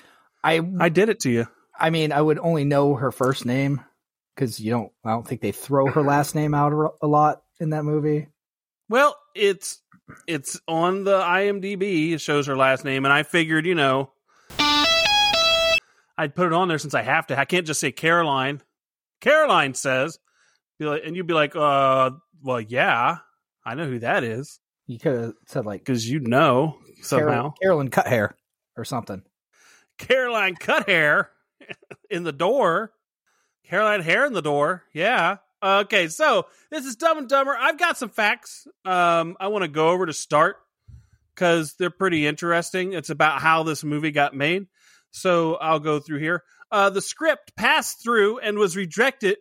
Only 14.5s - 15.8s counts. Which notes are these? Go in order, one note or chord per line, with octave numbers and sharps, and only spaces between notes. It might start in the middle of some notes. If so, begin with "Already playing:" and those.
D4
E5
G#5
E5